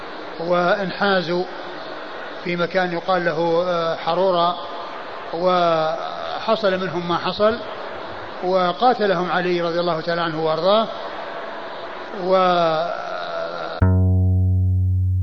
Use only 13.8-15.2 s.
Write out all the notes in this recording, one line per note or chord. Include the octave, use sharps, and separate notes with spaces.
F#2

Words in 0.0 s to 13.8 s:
وانحازوا في مكان يقال له آه، حرورة وحصل منهم ما حصل وقاتلهم علي رضي الله تعالى عنه وأرضاه. وقال